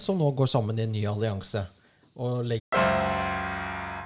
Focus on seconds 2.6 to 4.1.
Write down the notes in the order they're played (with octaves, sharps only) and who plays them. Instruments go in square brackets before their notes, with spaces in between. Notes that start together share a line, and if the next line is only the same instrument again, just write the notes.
[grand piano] C#2 F#2 C5 E5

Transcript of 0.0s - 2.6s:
som nå går sammen i en ny allianse, og,